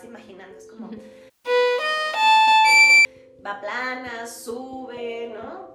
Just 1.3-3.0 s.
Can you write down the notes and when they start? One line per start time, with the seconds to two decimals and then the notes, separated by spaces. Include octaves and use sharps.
1.47 B4
1.81 D#5
2.17 A5
2.66 D7